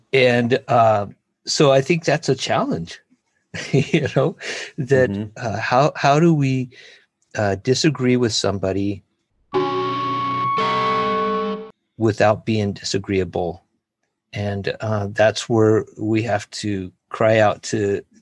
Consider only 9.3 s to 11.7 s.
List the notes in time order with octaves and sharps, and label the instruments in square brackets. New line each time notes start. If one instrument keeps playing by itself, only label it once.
[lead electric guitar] B1 C#4 [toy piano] D4 F#4 G#5 [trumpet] C#6
[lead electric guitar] G3 [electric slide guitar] A4 D#5 A#5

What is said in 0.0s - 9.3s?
And uh, so I think that's a challenge. you know that mm-hmm. Uh, how how do we uh, disagree with somebody